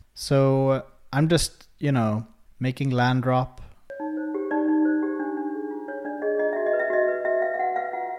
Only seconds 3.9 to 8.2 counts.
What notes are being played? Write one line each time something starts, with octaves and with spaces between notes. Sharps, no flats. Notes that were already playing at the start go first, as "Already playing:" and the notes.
Already playing: C#5
D#4
C5
G4
D#4 D5
D#4
C5
G4
D4
D4
G#4
F4
D4 C#5
D4 D5
G#4 D#5
F4 D#5
F#4 E5
D#5
B4
E5
F#4 D#5
B4
F#4 E5
B4 F5
F5
F#4 F#5
B4 F5
F4 F#5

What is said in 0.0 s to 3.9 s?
So uh, I'm just, you know, making land drop,